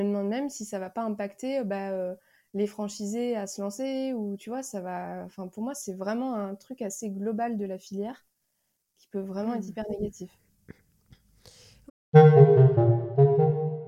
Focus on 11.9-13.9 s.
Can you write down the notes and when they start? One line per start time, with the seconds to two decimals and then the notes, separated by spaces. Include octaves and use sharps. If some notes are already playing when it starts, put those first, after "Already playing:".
12.15 D#3
12.36 C#3
12.56 C3
12.76 A#2
13.18 C#3
13.38 D#3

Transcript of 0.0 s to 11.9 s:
demande même si ça va pas impacter bah, euh, les franchisés à se lancer ou tu vois, ça va. Enfin, pour moi, c'est vraiment un truc assez global de la filière qui peut vraiment être mmh. hyper négatif.